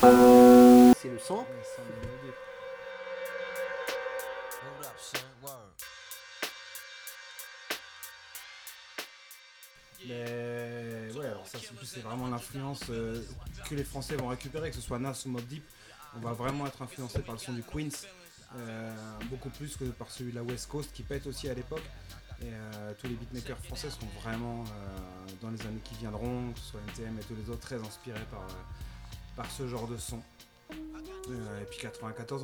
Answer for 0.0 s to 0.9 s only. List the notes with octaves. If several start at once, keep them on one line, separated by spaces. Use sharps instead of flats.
B2